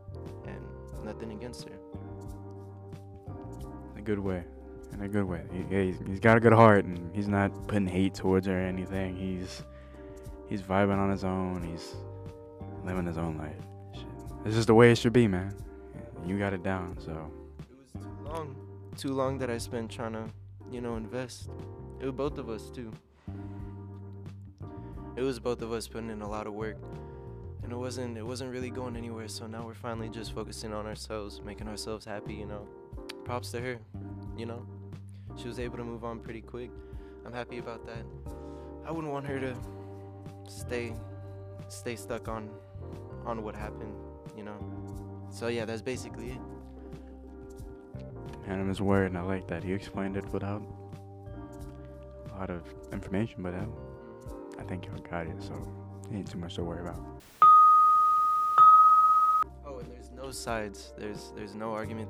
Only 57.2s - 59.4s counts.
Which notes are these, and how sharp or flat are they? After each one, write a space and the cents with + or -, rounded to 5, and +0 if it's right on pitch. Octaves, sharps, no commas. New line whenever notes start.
D#6 +5
D#6 +25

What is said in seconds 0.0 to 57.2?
And nothing against her. A good way. In a good way. He, he's, he's got a good heart, and he's not putting hate towards her or anything. He's he's vibing on his own. He's living his own life. This is the way it should be, man. You got it down, so. It was too long. Too long that I spent trying to, you know, invest. It was both of us too. It was both of us putting in a lot of work. And it wasn't it wasn't really going anywhere, so now we're finally just focusing on ourselves, making ourselves happy, you know. Props to her, you know. She was able to move on pretty quick. I'm happy about that. I wouldn't want her to stay stay stuck on on what happened, you know. So yeah, that's basically it. His word, and I like that. He explained it without a lot of information, but uh, I think y'all got it, so ain't too much to worry about.